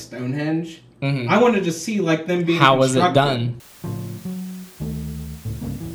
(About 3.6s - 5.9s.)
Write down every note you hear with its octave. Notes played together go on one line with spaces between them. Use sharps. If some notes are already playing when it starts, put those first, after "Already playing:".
A2 C#3 F3
F#3
D2 D#3 A3
C#2 A2
C2 G2 C#3 A#3
D#1 E3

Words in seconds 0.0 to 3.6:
Stonehenge Mhm. I want to just see like them being How was it done?